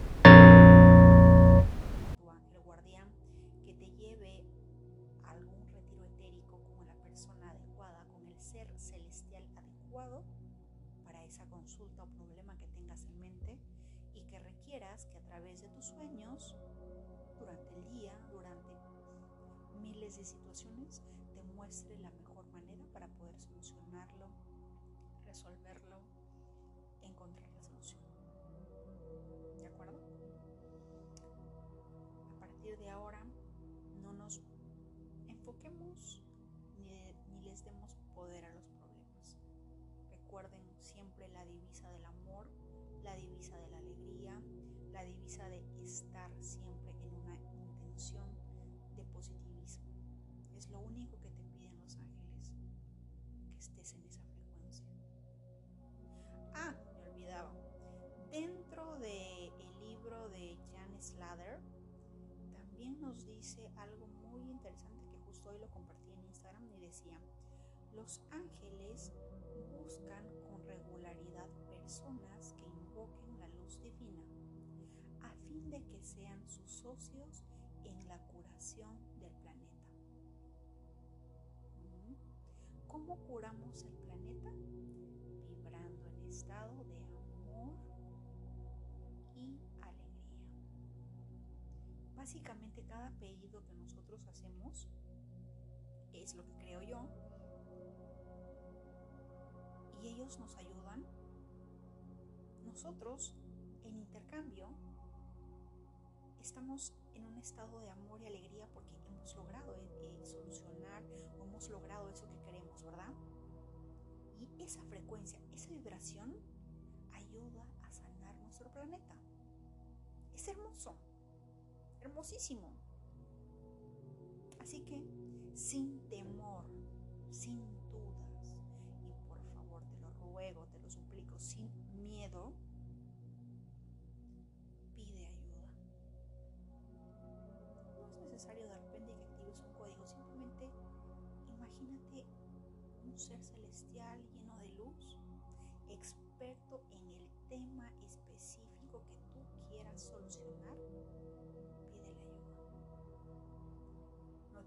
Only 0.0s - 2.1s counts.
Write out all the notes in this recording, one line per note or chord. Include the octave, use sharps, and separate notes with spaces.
A#1 F2 C#5 A#5 A6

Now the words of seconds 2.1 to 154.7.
tu ángel guardián que te lleve a algún retiro etérico con la persona adecuada, con el ser celestial adecuado para esa consulta o problema que tengas en mente y que requieras que a través de tus sueños, durante el día, durante miles de situaciones, te muestre la mejor para poder solucionarlo, resolverlo, encontrar la solución. ¿De acuerdo? A partir de ahora, no nos enfoquemos ni, les demos poder a los problemas. Recuerden siempre la divisa del amor, la divisa de la alegría, la divisa de estar siempre en una intención de positivismo. Es lo único que te piden los ángeles, estés en esa frecuencia. Ah, me olvidaba. Dentro del libro de Jan Slater, también nos dice algo muy interesante que justo hoy lo compartí en Instagram y decía, los ángeles buscan con regularidad personas que invoquen la luz divina a fin de que sean sus socios en la curación del planeta. ¿Cómo curamos el planeta? Vibrando en estado de amor y alegría. Básicamente cada pedido que nosotros hacemos es lo que creo yo. Y ellos nos ayudan. Nosotros, en intercambio, estamos en un estado de amor y alegría porque hemos logrado eh, eh, solucionar o hemos logrado eso que queremos, ¿verdad? Y esa frecuencia, esa vibración ayuda a sanar nuestro planeta. Es hermoso, hermosísimo. Así que sin temor, sin dudas, y por favor te lo ruego, te lo suplico, sin miedo, Necesario de repente que actives un código, simplemente imagínate un ser celestial lleno de luz, experto en el tema específico que tú quieras solucionar No